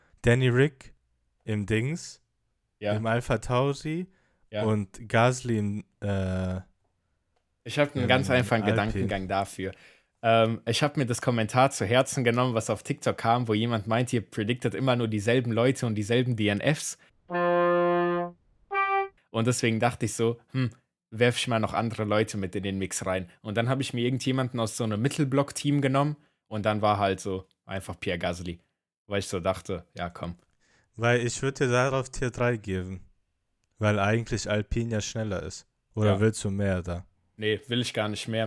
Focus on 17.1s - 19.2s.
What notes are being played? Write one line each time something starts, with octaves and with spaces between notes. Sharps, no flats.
F3
G4